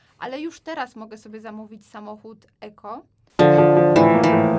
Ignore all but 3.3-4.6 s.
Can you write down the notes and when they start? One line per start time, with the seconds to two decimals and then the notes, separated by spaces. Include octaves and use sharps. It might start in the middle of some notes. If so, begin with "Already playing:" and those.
3.39 D3 F3
3.58 F3
3.76 F3
3.96 A2 E3
4.14 A#3
4.23 E3
4.33 A2